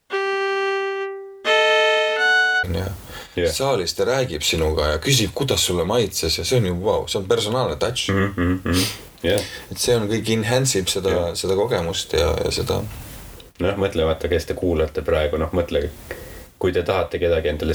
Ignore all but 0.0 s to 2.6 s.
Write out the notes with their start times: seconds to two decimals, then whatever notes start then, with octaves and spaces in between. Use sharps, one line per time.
0.11 G4
1.45 A4 D#5
2.17 F#5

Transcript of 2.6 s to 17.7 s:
onju yeah. saalist ja räägib sinuga ja küsib, kuidas sulle maitses ja see on ju vau wow,, see on personaalne touch mm. -hmm yeah.. et see on kõik enhance ib seda yeah., seda kogemust ja, ja seda. noh, mõtle vaata, kes te kuulate praegu, noh, mõtle, kui te tahate kedagi endale